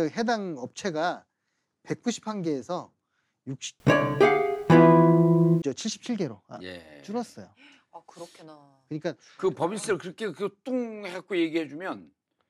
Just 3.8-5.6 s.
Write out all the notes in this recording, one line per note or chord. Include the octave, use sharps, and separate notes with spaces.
C2 D3 C#5 D5
G4 G#4 F5 F#5
E3 F3 B3 E4